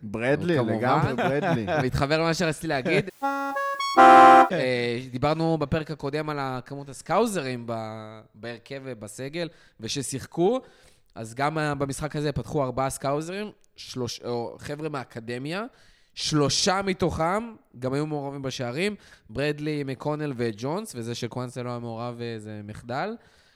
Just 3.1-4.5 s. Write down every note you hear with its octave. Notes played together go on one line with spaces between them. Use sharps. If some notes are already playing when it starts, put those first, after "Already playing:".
C#4
C#5
C#6
C4 E4 F4 G4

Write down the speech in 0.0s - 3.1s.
ברדלי, לגמרי ברדלי. מתחבר למה שרציתי להגיד.